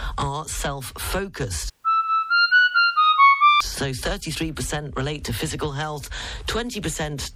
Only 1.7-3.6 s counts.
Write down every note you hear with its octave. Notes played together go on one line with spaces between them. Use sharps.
E6
E6
F6
F#6
F6
D#6
C#6
D6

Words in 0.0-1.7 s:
are self focused.